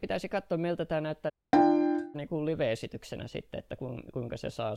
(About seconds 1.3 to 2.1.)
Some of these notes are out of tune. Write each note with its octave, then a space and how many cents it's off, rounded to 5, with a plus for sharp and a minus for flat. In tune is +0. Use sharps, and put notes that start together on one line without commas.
D4 +35 F4 -35 G5 +15